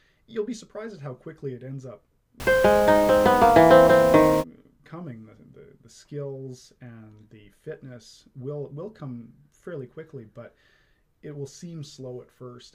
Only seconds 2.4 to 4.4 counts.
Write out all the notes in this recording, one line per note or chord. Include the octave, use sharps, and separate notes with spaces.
C5
G#3
D#4
C4
B3
A#3
E3
C4
C4
D#3